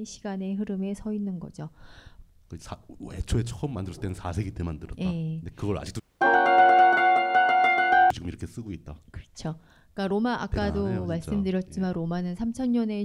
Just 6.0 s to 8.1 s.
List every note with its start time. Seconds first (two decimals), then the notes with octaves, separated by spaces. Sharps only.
6.21 A#3 C#4 F4 G5
6.33 F#5
6.46 F5
6.58 F#5
6.69 F5
6.79 F#5
6.92 F5 F#5
7.16 F5
7.34 F#5
7.49 F5
7.64 F5
7.78 F#5
7.92 G5